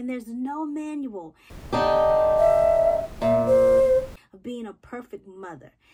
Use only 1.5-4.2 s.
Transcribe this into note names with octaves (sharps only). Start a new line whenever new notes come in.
D3 D#4 G4
E5
A#2 E5
C5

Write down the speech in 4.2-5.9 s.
of being a perfect mother.